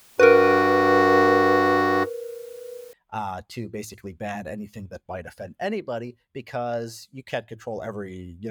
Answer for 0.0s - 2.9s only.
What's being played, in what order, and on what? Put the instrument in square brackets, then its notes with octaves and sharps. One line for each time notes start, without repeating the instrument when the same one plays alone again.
[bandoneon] G2 F#4 [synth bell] A#4 B4